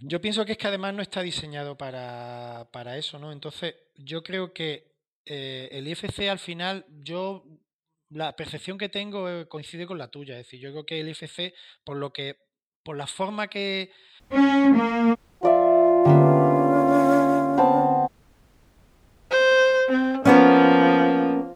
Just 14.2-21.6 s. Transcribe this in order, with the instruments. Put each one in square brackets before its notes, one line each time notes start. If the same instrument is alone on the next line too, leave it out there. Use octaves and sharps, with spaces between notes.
[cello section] C#4
A#3
[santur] F3 D5 E5 [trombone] F4
[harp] D3 A#3 B3 [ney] C#4 [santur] G4
[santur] B3 C5 A5 [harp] C4
[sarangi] C5
C4
[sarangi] F3 [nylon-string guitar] A#3 B3 C#4